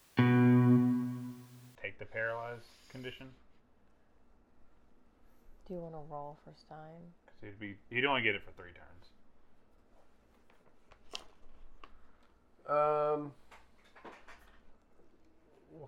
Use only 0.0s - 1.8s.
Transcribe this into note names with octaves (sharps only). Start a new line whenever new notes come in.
B2